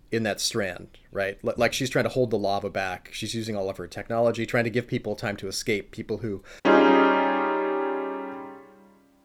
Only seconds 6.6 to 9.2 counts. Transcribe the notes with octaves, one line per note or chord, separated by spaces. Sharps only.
G3 C#4 D#4 F4 G#4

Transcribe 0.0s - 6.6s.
in that strand, right? Like she's trying to hold the lava back. She's using all of her technology, trying to give people time to escape, people who